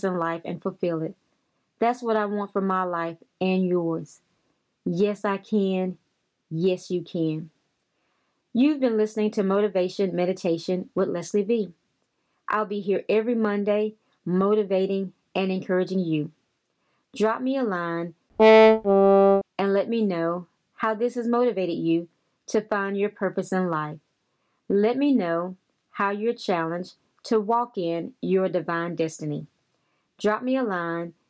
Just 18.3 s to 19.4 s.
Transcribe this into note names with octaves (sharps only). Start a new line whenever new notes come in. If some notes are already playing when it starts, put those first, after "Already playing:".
A3
G3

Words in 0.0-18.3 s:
in life and fulfill it. That's what I want for my life and yours. Yes, I can. Yes, you can. You've been listening to Motivation Meditation with Leslie V. I'll be here every Monday, motivating and encouraging you. Drop me a line